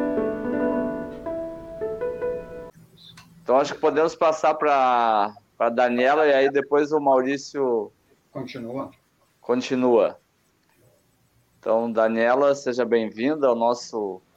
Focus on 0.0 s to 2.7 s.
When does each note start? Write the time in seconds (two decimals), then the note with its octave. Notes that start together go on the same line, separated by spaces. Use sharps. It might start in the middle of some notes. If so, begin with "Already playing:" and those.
Already playing: B3 D4 E4
0.17 A3
0.44 B3
0.53 D4
0.60 B3
0.72 B3
1.26 E4
1.81 A4
2.01 B4
2.22 B4